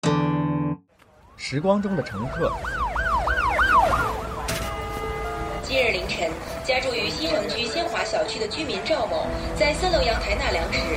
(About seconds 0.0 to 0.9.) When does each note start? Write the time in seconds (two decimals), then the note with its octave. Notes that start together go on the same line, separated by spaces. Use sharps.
0.03 E2 D3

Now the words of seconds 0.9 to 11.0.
时光中的乘客。今日凌晨，家住于西城区仙华小区的居民赵某，在三楼阳台纳凉时，